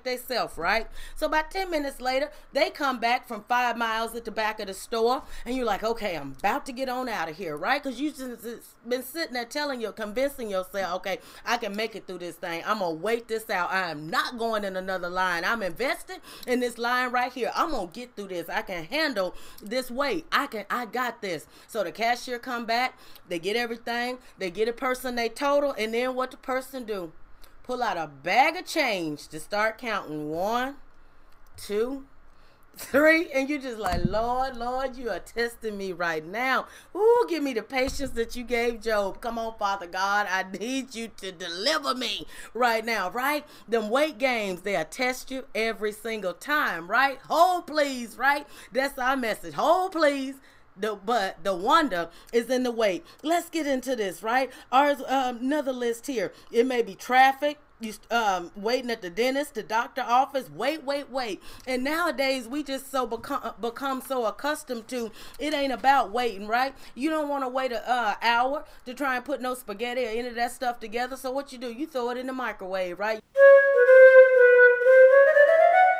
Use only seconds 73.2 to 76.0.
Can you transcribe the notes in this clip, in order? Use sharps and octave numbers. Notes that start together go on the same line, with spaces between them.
C#5
B4
C5
B4
B4
C5
C#5
D#5
D5
E5
F5
F#5